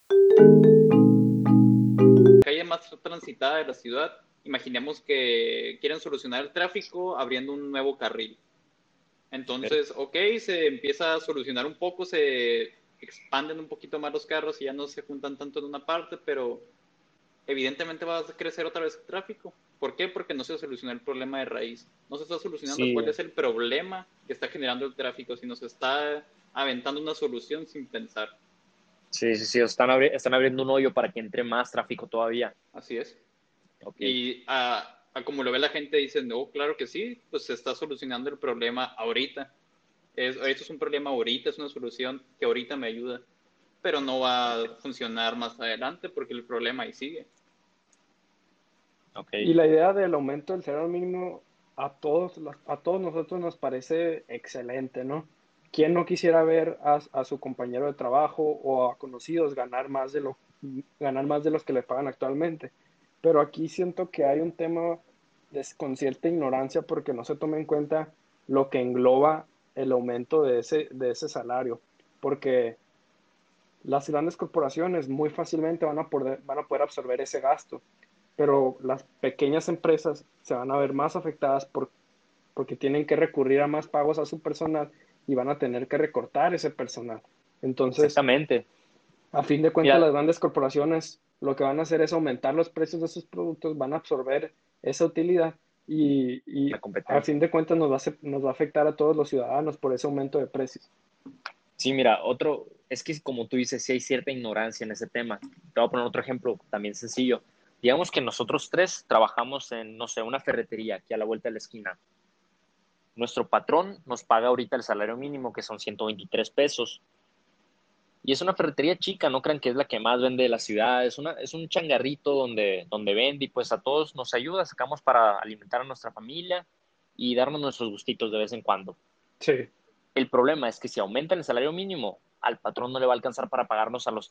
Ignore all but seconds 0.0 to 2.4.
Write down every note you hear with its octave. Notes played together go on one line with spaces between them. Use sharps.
G4
A4
D#3 G#3 B3 D#4 G#4
A4
B2 G#3 C4 D#4
B2 G#3 C4 D#4
B2 G#3 C4 D#4 G4
F#4
G4